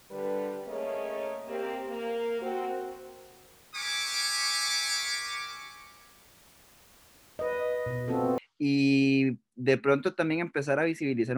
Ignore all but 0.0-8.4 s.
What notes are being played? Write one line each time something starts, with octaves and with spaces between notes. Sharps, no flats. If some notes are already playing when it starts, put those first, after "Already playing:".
D3 G3 B4
A3 A#3 C#4 G#4 C#5 D#5
A#3 C4 G4
A#3
C4 F#4
G4 A#4 E5 G#5 C#6 D6
B4 D#5
B2
B3 C4 F4 F#4 A4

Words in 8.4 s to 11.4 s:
y de pronto también empezar a visibilizar